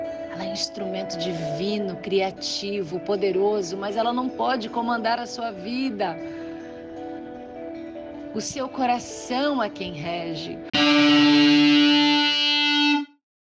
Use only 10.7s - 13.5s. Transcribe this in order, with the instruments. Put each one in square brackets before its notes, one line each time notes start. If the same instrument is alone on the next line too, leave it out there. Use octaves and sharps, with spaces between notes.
[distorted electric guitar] D4 F#5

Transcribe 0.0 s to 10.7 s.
Ela é um instrumento divino, criativo, poderoso, mas ela não pode comandar a sua vida. O seu coração é quem rege.